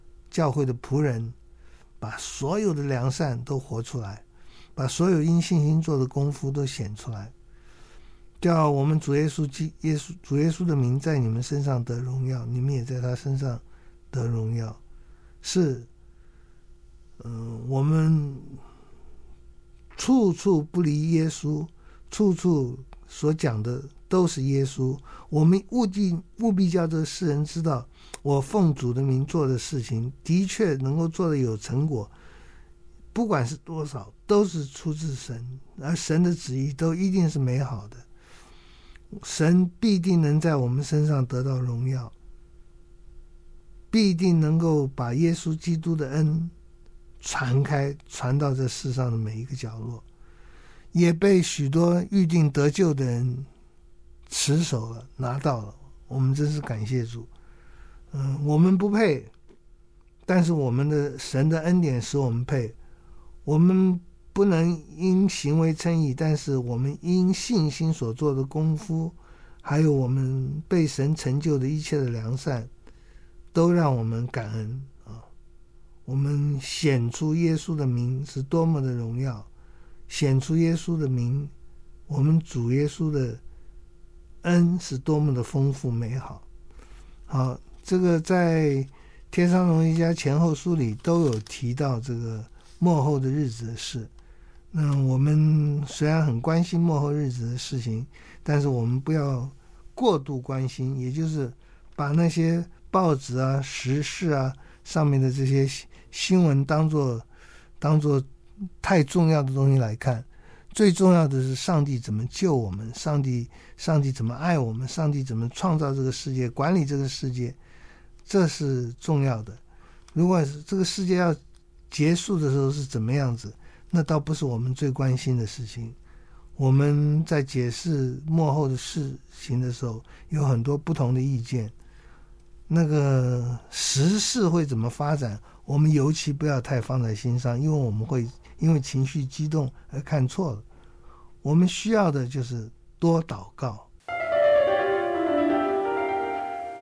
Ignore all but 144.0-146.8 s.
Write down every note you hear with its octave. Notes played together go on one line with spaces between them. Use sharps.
F5
E5
D5
D5
C#5
G4
F4
E4
D4
E4
G4
A#4
F5
G5
F5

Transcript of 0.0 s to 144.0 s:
教会的仆人。把所有的良善都活出来，把所有因信心做的功夫都显出来，叫我们主耶稣基耶稣主耶稣的名在你们身上得荣耀，你们也在他身上得荣耀。是，嗯，我们处处不离耶稣，处处所讲的都是耶稣。我们务必务必叫这世人知道。我奉主的名做的事情，的确能够做的有成果，不管是多少，都是出自神，而神的旨意都一定是美好的。神必定能在我们身上得到荣耀，必定能够把耶稣基督的恩传开，传到这世上的每一个角落，也被许多预定得救的人持守了，拿到了。我们真是感谢主。嗯，我们不配，但是我们的神的恩典使我们配。我们不能因行为称义，但是我们因信心所做的功夫，还有我们被神成就的一切的良善，都让我们感恩啊！我们显出耶稣的名是多么的荣耀，显出耶稣的名，我们主耶稣的恩是多么的丰富美好，好。这个在《帖撒罗尼迦前后书》里都有提到这个末后的日子的事。那我们虽然很关心末后日子的事情，但是我们不要过度关心，也就是把那些报纸啊、时事啊上面的这些新闻当做当做太重要的东西来看。最重要的是上帝怎么救我们，上帝上帝怎么爱我们，上帝怎么创造这个世界、管理这个世界，这是重要的。如果这个世界要结束的时候是怎么样子，那倒不是我们最关心的事情。我们在解释幕后的事情的时候，有很多不同的意见。那个时事会怎么发展，我们尤其不要太放在心上，因为我们会因为情绪激动而看错了。我们需要的就是多祷告。